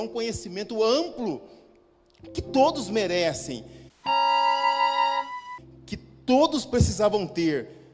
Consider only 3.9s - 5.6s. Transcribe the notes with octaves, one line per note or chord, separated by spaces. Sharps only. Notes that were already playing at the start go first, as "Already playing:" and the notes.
C#4 A#5 B5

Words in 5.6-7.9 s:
que todos precisavam ter